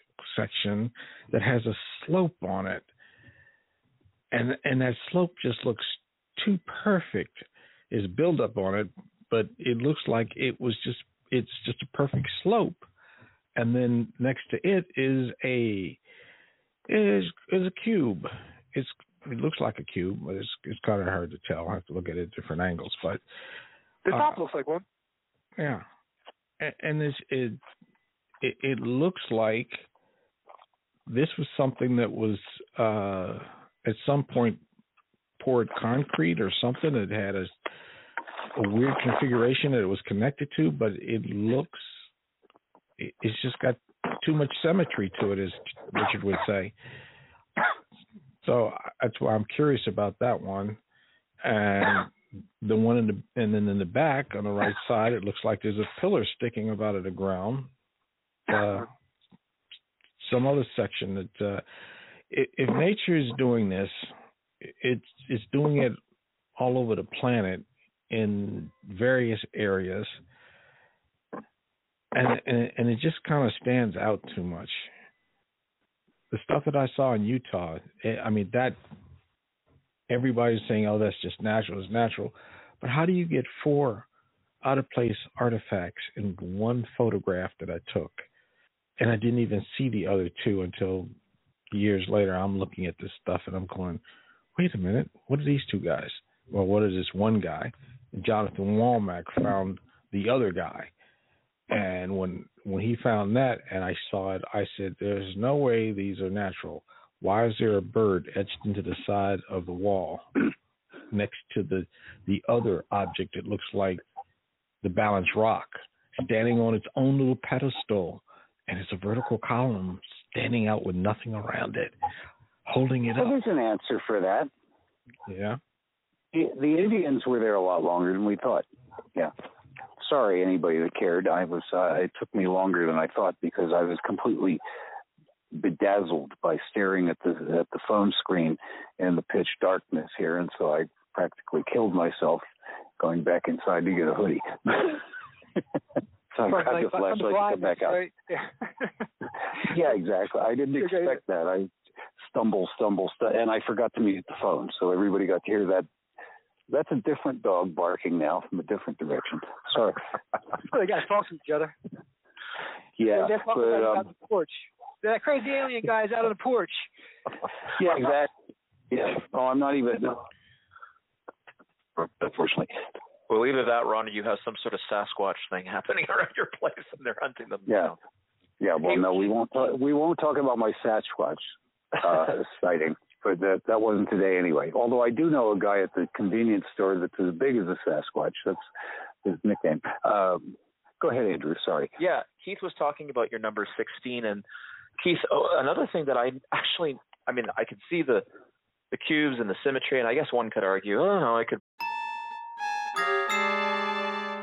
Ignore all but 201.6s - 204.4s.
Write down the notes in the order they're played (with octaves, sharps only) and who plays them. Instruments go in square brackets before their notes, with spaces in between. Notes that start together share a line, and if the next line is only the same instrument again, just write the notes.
[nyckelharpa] A5 [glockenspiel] A#5
[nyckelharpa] G#5 A5
[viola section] G4 C#5 [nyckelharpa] F5 [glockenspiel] D#6 G#6 A#6
[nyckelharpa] G#3 G4 [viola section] D5 A5 [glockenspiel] E6 C7 E7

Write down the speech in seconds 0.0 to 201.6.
section that has a slope on it. And and that slope just looks too perfect. Is build up on it, but it looks like it was just it's just a perfect slope. And then next to it is a is is a cube. It's it looks like a cube, but it's it's kind of hard to tell. I have to look at it at different angles, but the top uh, looks like one. Yeah, and, and this it, it it looks like this was something that was uh at some point poured concrete or something. It had a a weird configuration that it was connected to, but it looks it's just got too much symmetry to it, as Richard would say. So that's why I'm curious about that one. And the one in the and then in the back on the right side, it looks like there's a pillar sticking out of the ground. Uh, some other section that uh, if nature is doing this, it's it's doing it all over the planet in various areas, and and, and it just kind of stands out too much. The stuff that I saw in Utah, eh, I mean that everybody's saying, "Oh, that's just natural. It's natural," but how do you get four out of place artifacts in one photograph that I took? And I didn't even see the other two until years later. I'm looking at this stuff and I'm going, wait a minute, what are these two guys? Well, what is this one guy? Jonathan Walmack found the other guy. And when when he found that and I saw it, I said, there's no way these are natural. Why is there a bird etched into the side of the wall next to the the other object? It looks like the balanced rock standing on its own little pedestal and it's a vertical column standing out with nothing around it, holding it well, up. There's an answer for that. Yeah. The, the Indians were there a lot longer than we thought. Yeah. Sorry, anybody that cared. I was. Uh, it took me longer than I thought because I was completely bedazzled by staring at the at the phone screen in the pitch darkness here, and so I practically killed myself going back inside to get a hoodie. so I got the flashlight to come back out. Right? yeah, exactly. I didn't expect that. I stumble, stumble, st- and I forgot to mute the phone, so everybody got to hear that. That's a different dog barking now from a different direction. Sorry. they got to talk to each other. Yeah, they're but, um, on the porch. That crazy alien guy's out on the porch. Yeah, exactly. Yeah. Oh, I'm not even. Unfortunately, well, either that, Ron, or you have some sort of Sasquatch thing happening around your place, and they're hunting them. Yeah. Down. Yeah. Well, no, we won't. Talk, we won't talk about my Sasquatch uh, sighting, but that that wasn't today anyway. Although I do know a guy at the convenience store that's as big as a Sasquatch. That's his nickname. Um, go ahead, Andrew. Sorry. Yeah, Keith was talking about your number sixteen, and Keith, oh, another thing that I actually, I mean, I could see the the cubes and the symmetry, and I guess one could argue, oh no, I could